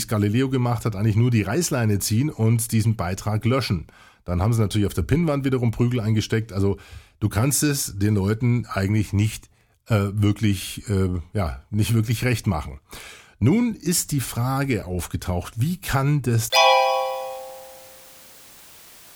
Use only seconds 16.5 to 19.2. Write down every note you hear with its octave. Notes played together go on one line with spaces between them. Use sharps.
C5 E5 G5 G#5 B5 C#6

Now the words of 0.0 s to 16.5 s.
es Galileo gemacht hat, eigentlich nur die Reißleine ziehen und diesen Beitrag löschen. Dann haben sie natürlich auf der Pinnwand wiederum Prügel eingesteckt. Also du kannst es den Leuten eigentlich nicht äh, wirklich, äh, ja, nicht wirklich recht machen. Nun ist die Frage aufgetaucht, wie kann das